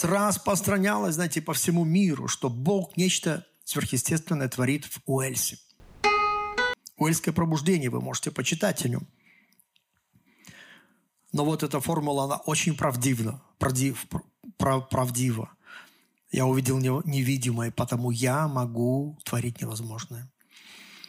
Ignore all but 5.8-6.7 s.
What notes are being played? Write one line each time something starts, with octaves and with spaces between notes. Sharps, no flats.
G#4
B4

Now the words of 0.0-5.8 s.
распространялась, знаете, по всему миру, что Бог нечто сверхъестественное творит в Уэльсе.